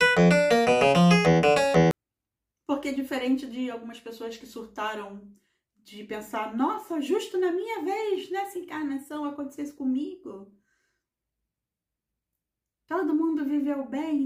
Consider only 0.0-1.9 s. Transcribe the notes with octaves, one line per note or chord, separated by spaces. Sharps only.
B4
F2
D4
A#3
B2
C#3
F3
G#4
E2
D3
C#4
E2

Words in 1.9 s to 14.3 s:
Porque diferente de algumas pessoas que surtaram de pensar, nossa, justo na minha vez, nessa encarnação, acontecesse comigo. Todo mundo viveu bem.